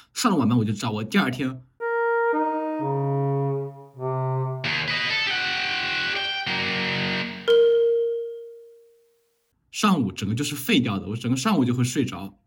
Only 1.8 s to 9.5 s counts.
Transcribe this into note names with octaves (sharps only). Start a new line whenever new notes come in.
A#4
D#4
C#3
C3
D#2
B4 D#5
A4
G4 F#5
G5
F#3 A#3
A#4 G7